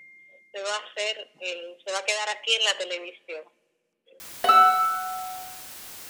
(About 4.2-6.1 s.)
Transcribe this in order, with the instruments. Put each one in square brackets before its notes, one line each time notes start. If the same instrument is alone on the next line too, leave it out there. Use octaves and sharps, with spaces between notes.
[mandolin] F#5 E6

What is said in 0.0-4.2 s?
usted va a hacer, se va a quedar aquí en la televisión,